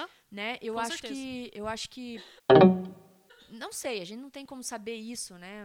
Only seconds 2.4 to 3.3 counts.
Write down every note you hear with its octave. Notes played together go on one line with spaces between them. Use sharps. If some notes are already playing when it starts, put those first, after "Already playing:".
C3
D#3
F#3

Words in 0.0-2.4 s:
né? Eu Com acho certeza. que eu acho que